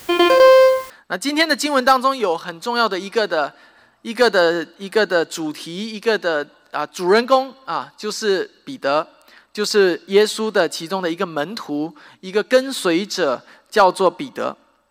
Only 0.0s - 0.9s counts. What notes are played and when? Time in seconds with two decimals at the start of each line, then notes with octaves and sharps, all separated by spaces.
0.09 F4
0.19 F4
0.30 C5
0.40 C5